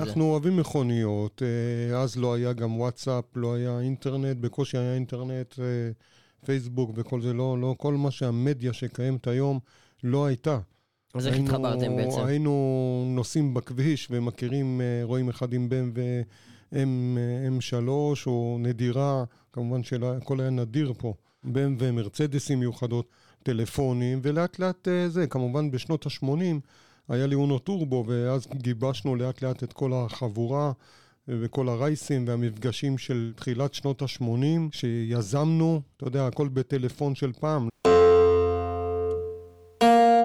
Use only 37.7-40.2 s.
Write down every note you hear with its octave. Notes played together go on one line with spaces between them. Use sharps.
F2
A#3